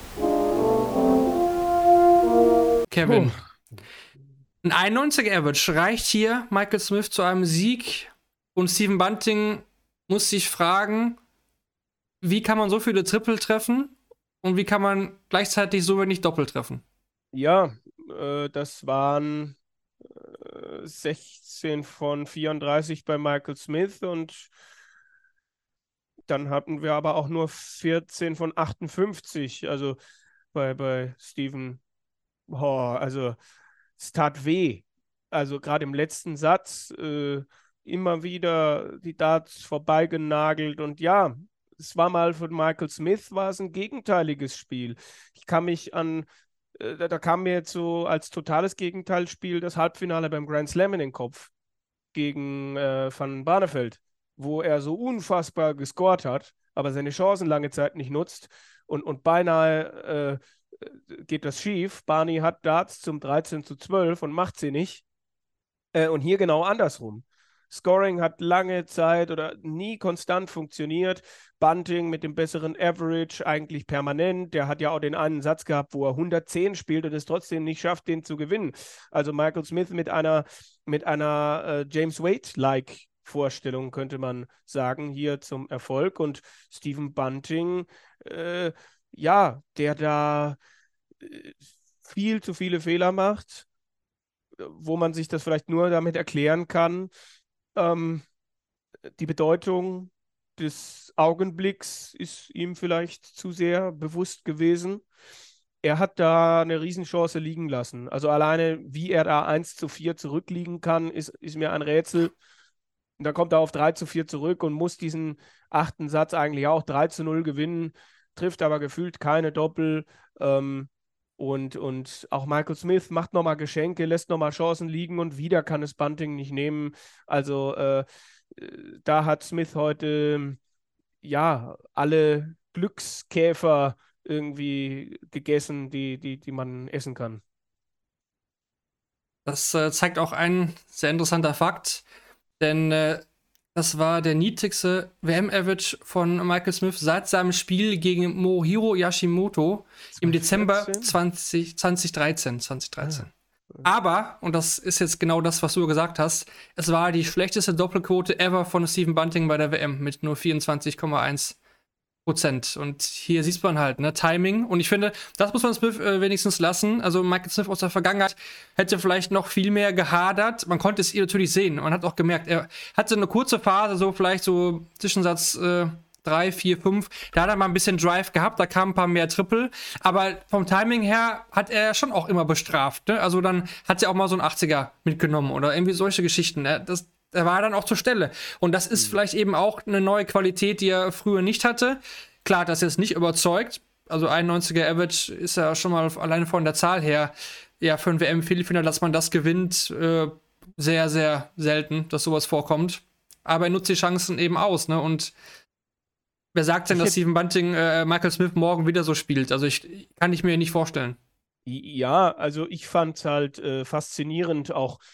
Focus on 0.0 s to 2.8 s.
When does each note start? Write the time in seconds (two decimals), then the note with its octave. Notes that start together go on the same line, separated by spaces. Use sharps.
0.19 G#3 D4 D#4 F4 G#4
0.54 G2 B2 A3
0.92 F#3 G3 A3 B3 C4
1.27 F4
2.23 A#3 E4 A#4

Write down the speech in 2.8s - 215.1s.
Kevin. Oh. Ein 91er Average reicht hier Michael Smith zu einem Sieg und Steven Bunting muss sich fragen, wie kann man so viele Triple treffen und wie kann man gleichzeitig so wenig Doppel treffen? Ja, äh, das waren äh, 16 von 34 bei Michael Smith und dann hatten wir aber auch nur 14 von 58, also bei, bei Steven. Oh, also es tat weh, Also gerade im letzten Satz äh, immer wieder die Darts vorbeigenagelt und ja, es war mal von Michael Smith war es ein gegenteiliges Spiel. Ich kann mich an äh, da, kam mir jetzt so als totales Gegenteilspiel das Halbfinale beim Grand Slam in den Kopf gegen äh, Van Barneveld, wo er so unfassbar gescored hat, aber seine Chancen lange Zeit nicht nutzt und, und beinahe äh, geht das schief. Barney hat Darts zum 13 zu 12 und macht sie nicht. Äh, und hier genau andersrum. Scoring hat lange Zeit oder nie konstant funktioniert. Bunting mit dem besseren Average eigentlich permanent. Der hat ja auch den einen Satz gehabt, wo er 110 spielt und es trotzdem nicht schafft, den zu gewinnen. Also Michael Smith mit einer, mit einer äh, James Wade-like Vorstellung, könnte man sagen, hier zum Erfolg. Und Stephen Bunting, äh, ja, der da äh, viel zu viele Fehler macht, wo man sich das vielleicht nur damit erklären kann, ähm, die Bedeutung des Augenblicks ist ihm vielleicht zu sehr bewusst gewesen. Er hat da eine Riesenchance liegen lassen. Also alleine, wie er da 1 zu 4 zurückliegen kann, ist, ist mir ein Rätsel. Und dann kommt er auf 3 zu 4 zurück und muss diesen achten Satz eigentlich auch 3 zu 0 gewinnen, trifft aber gefühlt keine Doppel. Ähm, und, und auch Michael Smith macht nochmal Geschenke, lässt nochmal Chancen liegen und wieder kann es Bunting nicht nehmen. Also äh, da hat Smith heute ja alle Glückskäfer irgendwie gegessen, die, die, die man essen kann. Das äh, zeigt auch ein sehr interessanter Fakt, denn äh, das war der niedrigste WM-Average von Michael Smith seit seinem Spiel gegen Mohiro Yashimoto 2014? im Dezember 20, 2013. 2013. Ah. Aber, und das ist jetzt genau das, was du gesagt hast, es war die schlechteste Doppelquote ever von Stephen Bunting bei der WM mit nur 24,1 Prozent. Und hier sieht man halt, ne, Timing. Und ich finde, das muss man Smith äh, wenigstens lassen. Also Michael Smith aus der Vergangenheit hätte vielleicht noch viel mehr gehadert. Man konnte es ihr natürlich sehen. Man hat auch gemerkt, er hatte eine kurze Phase, so vielleicht so Zwischensatz äh, 3, 4, 5. Da hat er mal ein bisschen Drive gehabt, da kamen ein paar mehr Triple. Aber vom Timing her hat er schon auch immer bestraft. Ne? Also dann hat er auch mal so ein 80er mitgenommen oder irgendwie solche Geschichten. Ne? Das, er war dann auch zur Stelle. Und das ist mhm. vielleicht eben auch eine neue Qualität, die er früher nicht hatte. Klar, das jetzt nicht überzeugt. Also 91er Average ist ja schon mal alleine von der Zahl her, ja, für ein WM-Viertelfinale, dass man das gewinnt, äh, sehr, sehr selten, dass sowas vorkommt. Aber er nutzt die Chancen eben aus, ne? Und wer sagt denn, dass Stephen Bunting äh, Michael Smith morgen wieder so spielt? Also ich kann ich mir nicht vorstellen. Ja, also ich fand es halt äh, faszinierend, auch